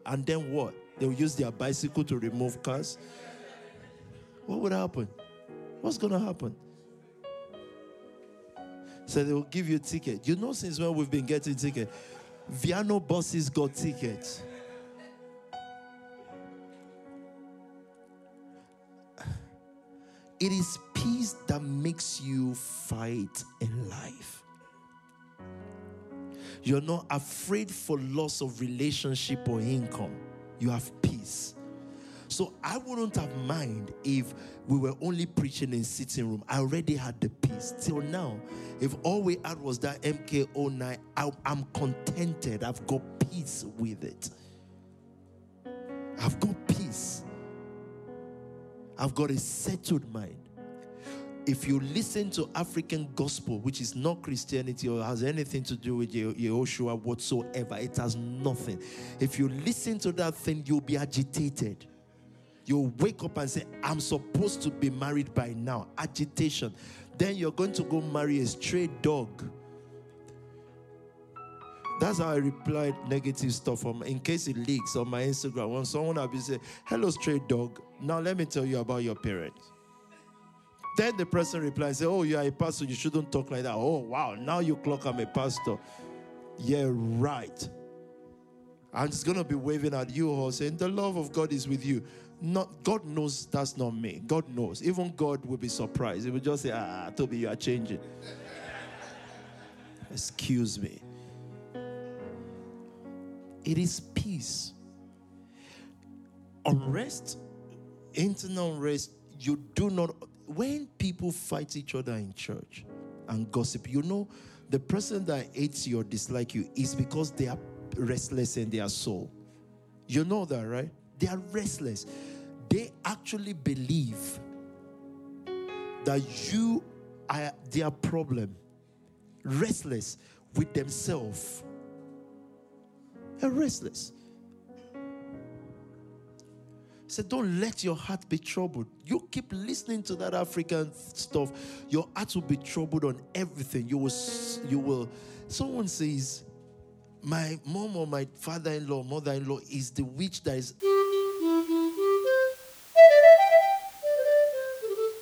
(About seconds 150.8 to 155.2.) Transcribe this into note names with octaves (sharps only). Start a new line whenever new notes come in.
G4
G4
E4
E4
G4
C5
E5
D5
E5
G5
E5
G5
D5
C5
D5
C5
A4
G4
A4